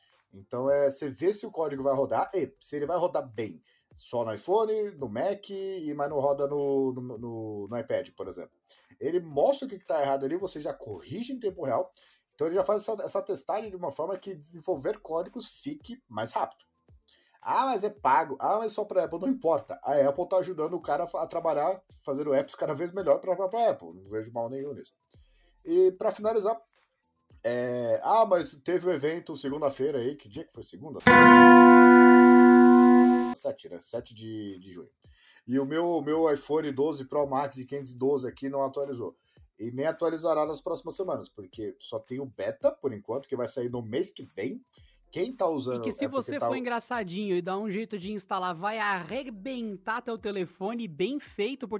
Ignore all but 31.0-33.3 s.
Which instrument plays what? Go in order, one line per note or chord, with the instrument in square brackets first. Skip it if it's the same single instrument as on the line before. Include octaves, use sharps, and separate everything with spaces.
[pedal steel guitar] B3 F4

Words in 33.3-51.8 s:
7, né? 7 de, de junho. E o meu, meu iPhone 12 Pro Max de 512 aqui não atualizou. E nem atualizará nas próximas semanas, porque só tem o beta, por enquanto, que vai sair no mês que vem. Quem tá usando. E que se é você tá... for engraçadinho e dar um jeito de instalar, vai arrebentar teu telefone bem feito por